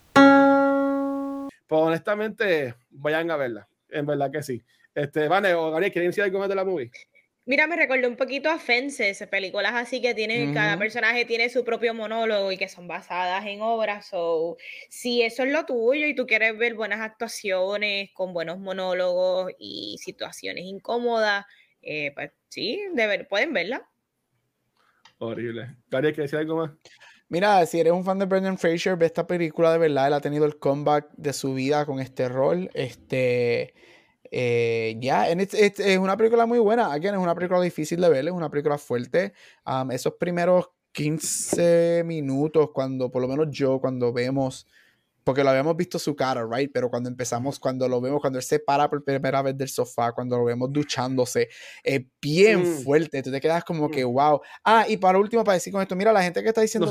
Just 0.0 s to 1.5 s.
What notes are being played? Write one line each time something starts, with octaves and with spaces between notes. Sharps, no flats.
C#4